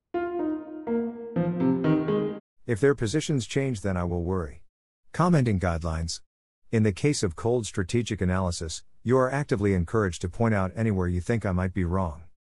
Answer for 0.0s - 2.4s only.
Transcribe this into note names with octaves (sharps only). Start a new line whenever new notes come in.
F4
D#4
A#3
F3
C3
D#3
G#3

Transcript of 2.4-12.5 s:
If their positions change, then I will worry. Commenting guidelines. In the case of cold strategic analysis, you are actively encouraged to point out anywhere you think I might be wrong.